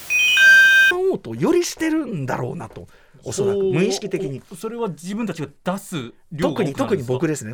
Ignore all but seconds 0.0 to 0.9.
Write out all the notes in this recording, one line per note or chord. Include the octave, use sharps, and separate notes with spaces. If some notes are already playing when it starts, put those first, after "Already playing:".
D#7
G7
F#7
G6